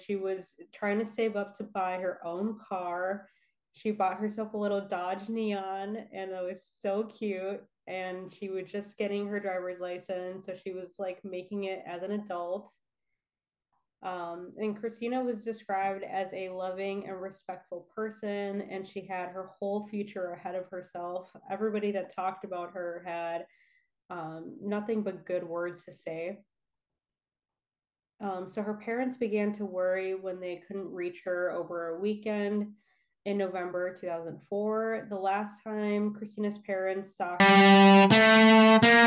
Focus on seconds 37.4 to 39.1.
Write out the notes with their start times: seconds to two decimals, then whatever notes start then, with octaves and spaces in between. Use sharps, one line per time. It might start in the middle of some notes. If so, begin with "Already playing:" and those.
Already playing: G3
38.11 A3
38.83 A#3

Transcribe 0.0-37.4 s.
She was trying to save up to buy her own car. She bought herself a little Dodge Neon, and it was so cute. And she was just getting her driver's license. So she was like making it as an adult. Um, and Christina was described as a loving and respectful person, and she had her whole future ahead of herself. Everybody that talked about her had um, nothing but good words to say. Um, so her parents began to worry when they couldn't reach her over a weekend in November 2004. The last time Christina's parents saw